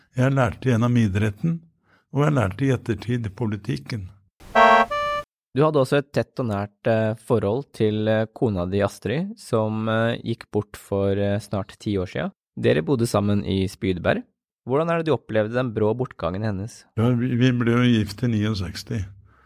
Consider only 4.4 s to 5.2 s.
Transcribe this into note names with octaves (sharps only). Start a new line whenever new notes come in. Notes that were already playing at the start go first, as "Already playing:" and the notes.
A3 A#3 C#5 E5 G5
D5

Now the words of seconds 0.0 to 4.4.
jeg lærte gjennom idretten, og jeg lærte i ettertid politikken.